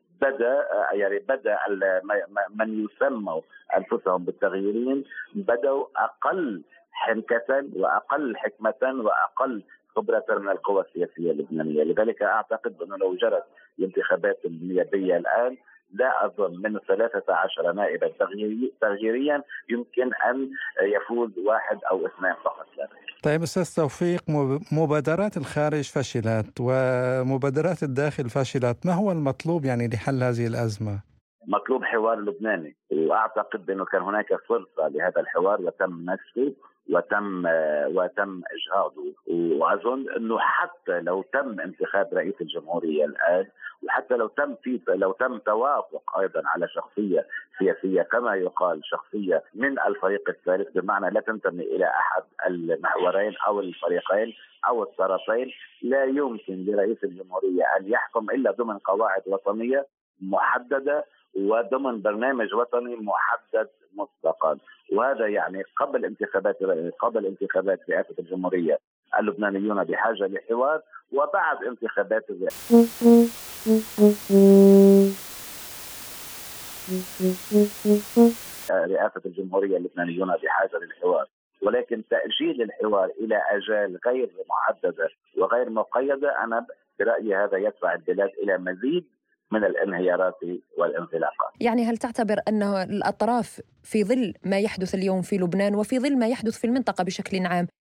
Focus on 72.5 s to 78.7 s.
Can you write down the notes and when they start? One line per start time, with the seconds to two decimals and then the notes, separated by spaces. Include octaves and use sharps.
72.71 A#3
73.03 A#3
73.67 A3
73.99 G#3
74.31 G3
76.89 F#3
77.20 F#3
77.52 G#3
77.85 G#3
78.16 A#3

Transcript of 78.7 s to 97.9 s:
رئاسة الجمهورية اللبنانيون بحاجة للحوار ولكن تأجيل الحوار إلى أجال غير محدده وغير مقيدة أنا برأيي هذا يدفع البلاد إلى مزيد من الانهيارات والانزلاقات. يعني هل تعتبر ان الأطراف في ظل ما يحدث اليوم في لبنان وفي ظل ما يحدث في المنطقة بشكل عام